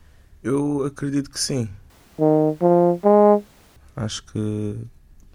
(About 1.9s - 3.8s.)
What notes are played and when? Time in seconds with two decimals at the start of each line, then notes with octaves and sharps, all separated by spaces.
2.20 D#3
2.62 F3
3.04 G#3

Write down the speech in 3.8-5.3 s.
Acho que